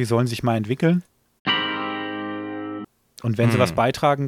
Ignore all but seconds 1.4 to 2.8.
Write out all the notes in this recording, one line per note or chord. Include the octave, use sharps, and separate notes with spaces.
G#2 C4 G4 A#4 B5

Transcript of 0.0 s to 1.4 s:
sollen sich mal entwickeln.